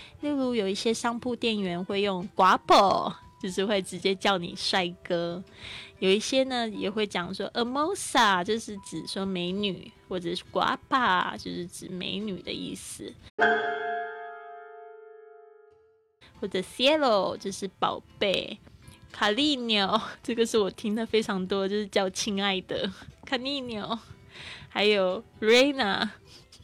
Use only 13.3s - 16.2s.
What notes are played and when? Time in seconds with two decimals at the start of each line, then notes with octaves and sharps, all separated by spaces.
13.38 G#4 A4 F5 G6 G#6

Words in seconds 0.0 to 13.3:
例如，有一些商铺店员会用 “guapo”，就是会直接叫你帅哥；有一些呢，也会讲说 “amosa”，就是指说美女，或者是 “guapa”，就是指美女的意思；